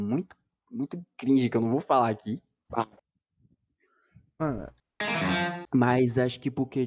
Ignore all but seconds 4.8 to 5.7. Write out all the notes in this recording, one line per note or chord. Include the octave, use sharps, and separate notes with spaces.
G#3
A#3
E3
F#2
F3